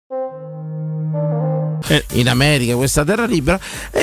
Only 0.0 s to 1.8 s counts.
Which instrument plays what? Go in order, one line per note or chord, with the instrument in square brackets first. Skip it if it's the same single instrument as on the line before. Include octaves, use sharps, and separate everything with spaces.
[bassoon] C4
[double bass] D#3
[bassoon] D4
A#3
C4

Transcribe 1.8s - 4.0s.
Eh. in America, questa terra libera. E